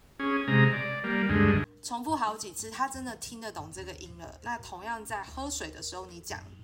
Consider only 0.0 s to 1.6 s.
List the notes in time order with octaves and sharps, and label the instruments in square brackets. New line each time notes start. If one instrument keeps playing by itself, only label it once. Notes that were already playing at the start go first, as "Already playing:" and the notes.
[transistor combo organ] C#4 G#4
C3 G#3 A#5
D5
G3 A#3
D2 G2 G#3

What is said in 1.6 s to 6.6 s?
重复好几次，他真的听得懂这个音了。那同样在喝水的时候，你讲